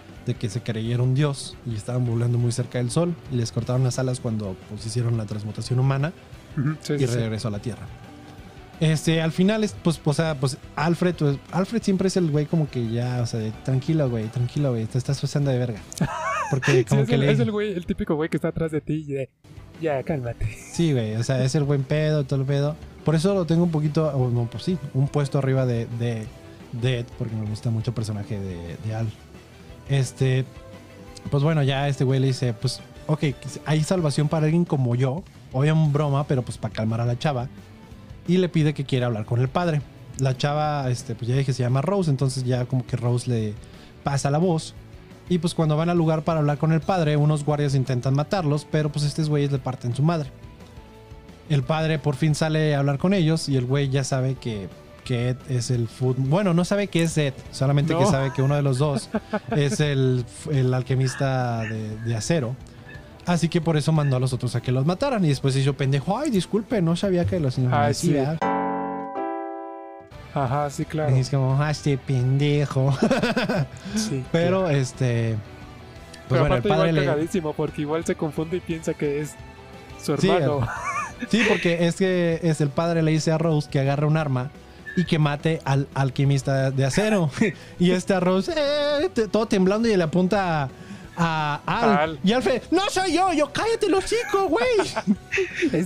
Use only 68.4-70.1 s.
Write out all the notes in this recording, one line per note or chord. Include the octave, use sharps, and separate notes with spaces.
F#1 C#4 A4 C#5 G5 B5
E4 G4